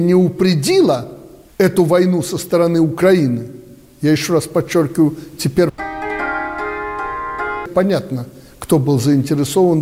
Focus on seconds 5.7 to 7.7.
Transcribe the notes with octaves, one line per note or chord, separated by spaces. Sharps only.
D#4 G4
G#4
G4
C#4 F4
F4 G#4
G4 A#4
F4 G#4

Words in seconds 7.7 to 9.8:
понятно, кто был заинтересован